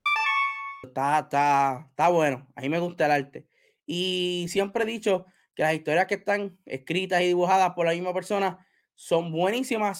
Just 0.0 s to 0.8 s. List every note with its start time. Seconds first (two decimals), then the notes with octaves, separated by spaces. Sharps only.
0.06 D6
0.16 A5
0.26 C#6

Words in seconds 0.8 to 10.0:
está, está, está bueno. A mí me gusta el arte. Y siempre he dicho que las historias que están escritas y dibujadas por la misma persona son buenísimas.